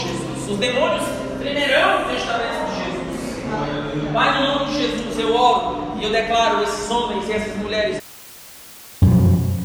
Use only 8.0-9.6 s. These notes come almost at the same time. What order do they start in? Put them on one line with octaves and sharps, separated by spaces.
F#2 B2 F3